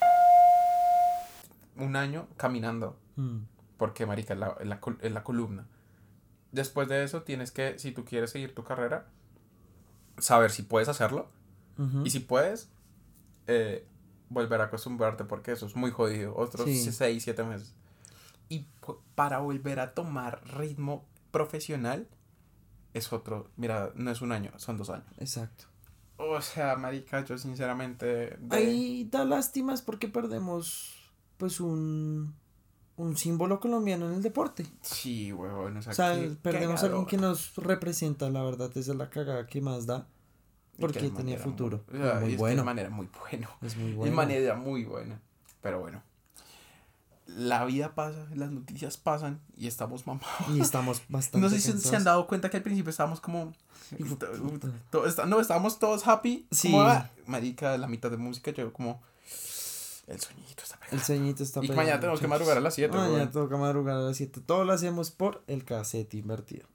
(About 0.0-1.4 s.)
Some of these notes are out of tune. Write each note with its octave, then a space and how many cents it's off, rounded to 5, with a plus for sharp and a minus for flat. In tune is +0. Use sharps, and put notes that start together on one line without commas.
F5 +25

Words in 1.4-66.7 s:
un año caminando. Mm. Porque, marica, es la, la, la columna. Después de eso, tienes que, si tú quieres seguir tu carrera, saber si puedes hacerlo. Y si puedes, eh, volver a acostumbrarte porque eso es muy jodido. Otros Sí. 6, 7 meses. Y para volver a tomar ritmo profesional, es otro. Mira, no es un año, son dos años. Exacto. O sea, marica, yo sinceramente. de- Ahí da lástimas porque perdemos pues un, un símbolo colombiano en el deporte. Sí, huevón. O sea, O sea, perdemos a alguien que nos representa, la verdad, esa es la cagada que más da. Porque tenía futuro. Muy, o sea, muy y es bueno. el man era muy bueno. Es muy bueno. man era muy bueno. Pero bueno. La vida pasa, las noticias pasan y estamos mamados. Y estamos bastante. No sé si se han dado cuenta que al principio estábamos como. Todo no, estábamos todos happy. Sí. Como, ah, marica, la mitad de música, yo como. El sueñito está pegado. El sueñito está Y pegado, mañana tenemos que madrugar a las 7, Mañana weón. toca madrugar a las 7. Todo lo hacemos por el cassette invertido.